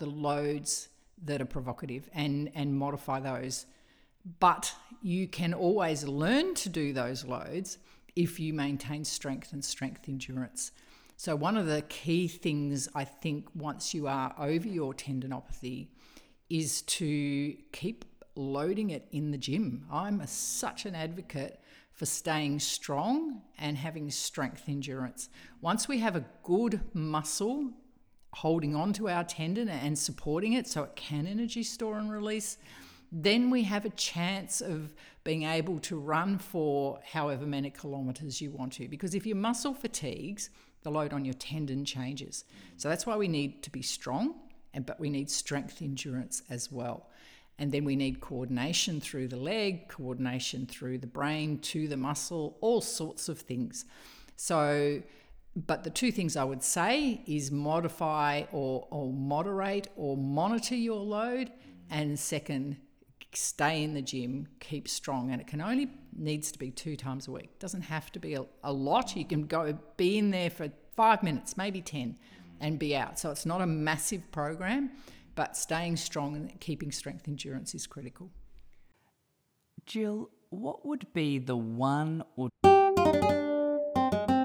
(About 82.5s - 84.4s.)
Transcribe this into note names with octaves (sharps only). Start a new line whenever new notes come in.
G4
F4
D#4
D4
G#4
D4
C4
G#3
C4